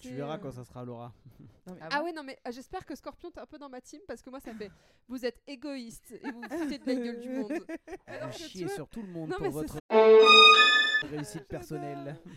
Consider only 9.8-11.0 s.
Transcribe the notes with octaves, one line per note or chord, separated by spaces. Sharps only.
A3
D#6
A6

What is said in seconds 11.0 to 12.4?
réussite personnelle.